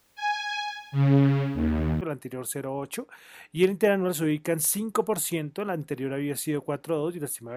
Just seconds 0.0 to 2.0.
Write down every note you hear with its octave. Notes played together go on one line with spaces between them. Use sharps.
G#5
C#3
D#2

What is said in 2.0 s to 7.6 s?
el anterior 0,8%, y el interanual se ubica en 5%, el anterior había sido 4,2% y el estimado